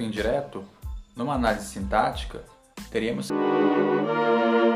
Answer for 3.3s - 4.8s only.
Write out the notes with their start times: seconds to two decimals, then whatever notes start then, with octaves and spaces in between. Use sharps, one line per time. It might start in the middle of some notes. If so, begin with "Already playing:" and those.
Already playing: D#3 G#3 D4 F#4 B4
4.07 A#3 F4 A#4 D5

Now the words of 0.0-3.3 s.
e indireto, numa análise sintática, teríamos